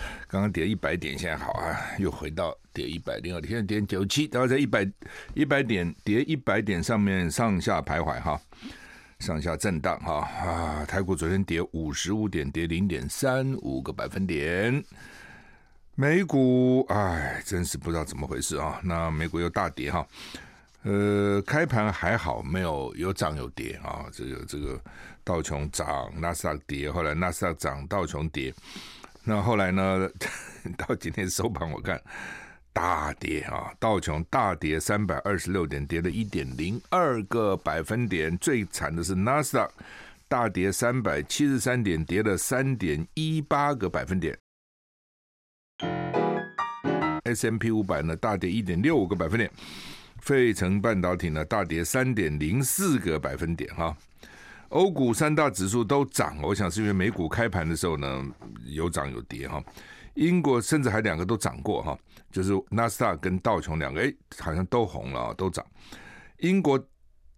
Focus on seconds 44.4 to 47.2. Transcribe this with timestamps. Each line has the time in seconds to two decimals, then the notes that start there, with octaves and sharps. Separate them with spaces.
45.80 F1 F4 G7
46.14 E3 G3 A#3 F#4 G#4 B4
46.37 G#6
46.58 A#5 D6 A#6
46.84 C#3 E3 G#3 D4 F#4
47.01 D#2 D#4 A#5 E6 B6